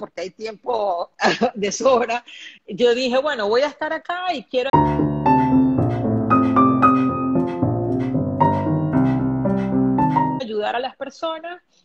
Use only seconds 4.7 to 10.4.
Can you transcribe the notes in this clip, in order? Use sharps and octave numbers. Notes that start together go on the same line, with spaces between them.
D2 A#5
D2
C3 A5
F2
A#1
A2
F2 D#6
C3 D6
C3 D#6
F2
F3
A#1
C3
G1
G1 A#5
D#3
C2
C2
G3
C3
D#3 A5
A#5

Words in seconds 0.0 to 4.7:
porque hay tiempo de sobra. Yo dije, bueno, voy a estar acá y quiero